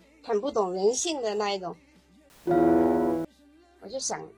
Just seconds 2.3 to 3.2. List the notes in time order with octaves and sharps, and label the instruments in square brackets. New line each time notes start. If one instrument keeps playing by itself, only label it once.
[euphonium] E2 [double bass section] E3 [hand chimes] F4 C#5 F5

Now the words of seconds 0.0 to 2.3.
很不懂人性的那一种，